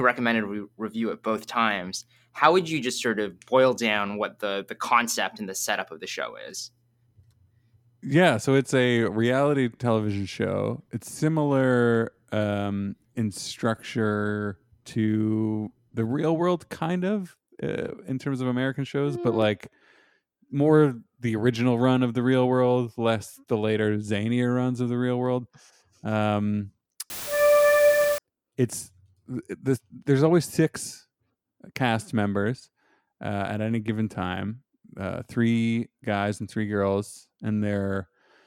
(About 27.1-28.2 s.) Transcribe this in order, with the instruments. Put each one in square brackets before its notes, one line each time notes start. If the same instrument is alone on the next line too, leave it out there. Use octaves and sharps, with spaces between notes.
[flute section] D5